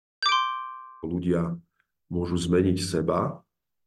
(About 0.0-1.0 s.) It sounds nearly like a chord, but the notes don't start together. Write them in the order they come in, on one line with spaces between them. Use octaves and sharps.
G6 D6 D7 C6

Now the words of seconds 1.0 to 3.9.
ľudia môžu zmeniť seba,